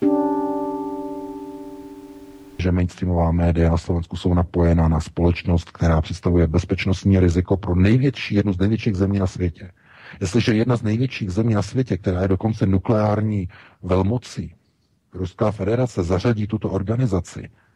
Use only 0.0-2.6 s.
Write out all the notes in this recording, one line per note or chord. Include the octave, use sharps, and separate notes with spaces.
C#4 D4 G4